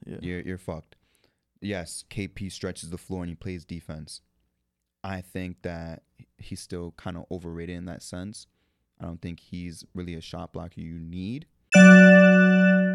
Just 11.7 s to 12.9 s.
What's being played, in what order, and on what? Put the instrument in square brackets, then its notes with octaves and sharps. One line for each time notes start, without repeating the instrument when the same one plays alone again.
[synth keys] F#3 D5 F#6 A6 E7